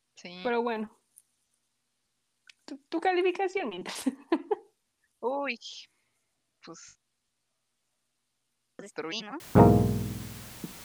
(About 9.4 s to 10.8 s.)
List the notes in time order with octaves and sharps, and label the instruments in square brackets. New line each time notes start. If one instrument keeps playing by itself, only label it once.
[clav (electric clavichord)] B1 G#2 E3 G#3 A#3 A#5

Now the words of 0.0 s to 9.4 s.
Sí. Pero bueno, tu, tu calificación mientras. Uy, pues destruí, ¿no?